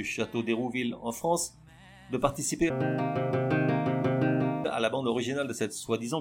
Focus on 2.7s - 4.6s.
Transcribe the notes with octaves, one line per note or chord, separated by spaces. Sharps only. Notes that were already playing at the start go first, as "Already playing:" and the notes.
Already playing: C3 A#3
D#3
A#3
C3
C3
D#3
A#3
C3
C3
D#3
A#3